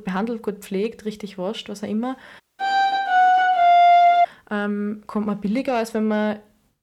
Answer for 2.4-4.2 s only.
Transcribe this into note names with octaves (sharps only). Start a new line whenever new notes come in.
G5
F#5
F5